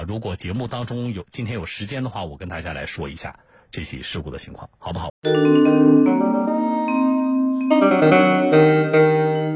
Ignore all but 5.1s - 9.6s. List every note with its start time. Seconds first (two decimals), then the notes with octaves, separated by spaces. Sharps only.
5.25 D#3 F#4 A4
5.35 D4
5.45 C4
5.56 D4
5.65 D#3 C4
6.06 F#3 A#3
6.20 G3
6.34 G3
6.47 D#4
6.88 C4
7.61 C4
7.70 D4 D#4
7.81 G3
7.91 F#3
8.02 D#3
8.12 F#3
8.52 D#3 D#4 G4
8.93 D#3
9.35 D#4